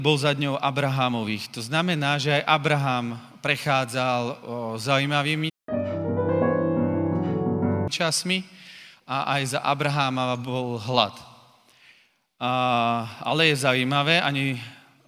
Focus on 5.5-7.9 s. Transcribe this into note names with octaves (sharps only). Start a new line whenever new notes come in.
D#5
G2 D5
E3
G2 A#4
B4
E3 C5
G2 C#5
E3
G2
E3
F#3
D3
G2
G2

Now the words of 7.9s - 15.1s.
časmi a aj za Abraháma bol hlad. A, ale je zaujímavé, ani